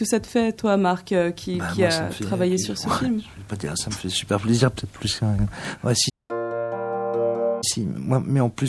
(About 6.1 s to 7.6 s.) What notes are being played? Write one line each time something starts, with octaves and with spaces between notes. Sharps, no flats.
A#2 F4
A#2
G3
G3
A#2
A#2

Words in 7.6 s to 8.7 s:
si. Moi, mais en plus,